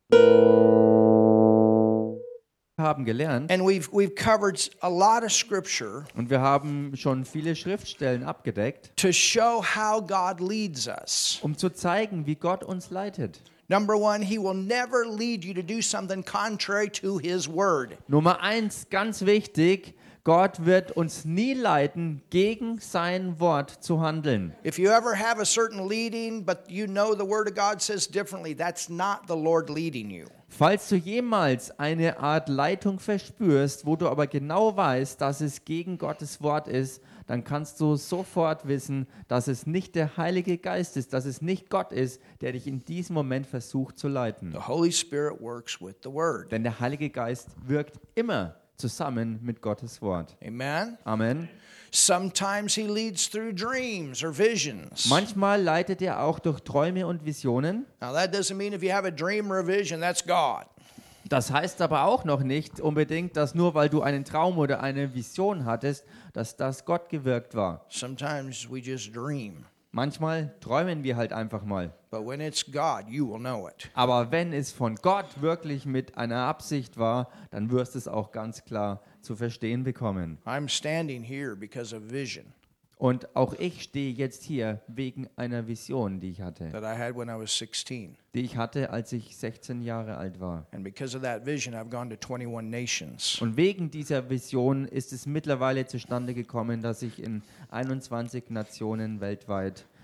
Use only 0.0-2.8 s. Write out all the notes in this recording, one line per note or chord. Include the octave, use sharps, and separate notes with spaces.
A2 A#4 B4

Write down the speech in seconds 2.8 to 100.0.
haben gelernt and we've we've covered a lot of scripture und wir haben schon viele Schriftstellen abgedeckt, to show how God leads us. um zu zeigen, wie Gott uns leitet. Number one, He will never lead you to do something contrary to His word. Nummer eins, ganz wichtig, Gott wird uns nie leiten, gegen sein Wort zu handeln. If you ever have a certain leading, but you know the word of God says differently, that's not the Lord leading you. Falls du jemals eine Art Leitung verspürst, wo du aber genau weißt, dass es gegen Gottes Wort ist, dann kannst du sofort wissen, dass es nicht der Heilige Geist ist, dass es nicht Gott ist, der dich in diesem Moment versucht zu leiten. The Holy Spirit works with the word. Denn der Heilige Geist wirkt immer zusammen mit Gottes Wort. Amen. Amen. Sometimes he leads through dreams or visions. Manchmal leitet er auch durch Träume und Visionen. Now that doesn't mean if you have a dream or a vision, that's God. Das heißt aber auch noch nicht unbedingt, dass nur weil du einen Traum oder eine Vision hattest, dass das Gott gewirkt war. Sometimes we just dream. Manchmal träumen wir halt einfach mal. But when it's God, you will know it. Aber wenn es von Gott wirklich mit einer Absicht war, dann wirst du es auch ganz klar zu verstehen bekommen. I'm standing here because of vision Und auch ich stehe jetzt hier wegen einer Vision, die ich hatte, that I had when I was 16. die ich hatte, als ich 16 Jahre alt war. And because of that vision, I've gone to 21 nations. Und wegen dieser Vision ist es mittlerweile zustande gekommen, dass ich in 21 Nationen weltweit